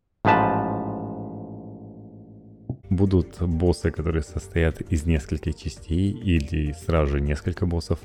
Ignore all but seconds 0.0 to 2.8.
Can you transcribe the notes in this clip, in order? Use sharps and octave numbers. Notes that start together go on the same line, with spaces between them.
A1 G#2 F3 B4 A5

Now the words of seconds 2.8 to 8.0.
Будут боссы, которые состоят из нескольких частей или сразу же несколько боссов.